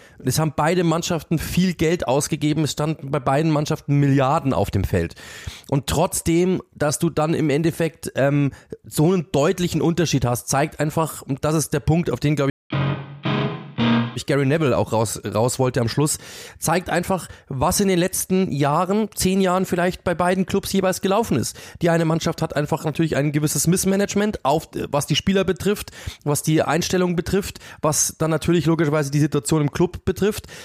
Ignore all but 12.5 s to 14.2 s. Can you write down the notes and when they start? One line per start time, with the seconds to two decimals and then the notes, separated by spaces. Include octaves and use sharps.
12.73 F#2 C#3 D#4
13.25 C#3 E3 G#3 D#4
13.78 B2 A#3 D#4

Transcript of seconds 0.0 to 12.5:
Es haben beide Mannschaften viel Geld ausgegeben. Es standen bei beiden Mannschaften Milliarden auf dem Feld. Und trotzdem, dass du dann im Endeffekt ähm, so einen deutlichen Unterschied hast, zeigt einfach, und das ist der Punkt, auf den, glaube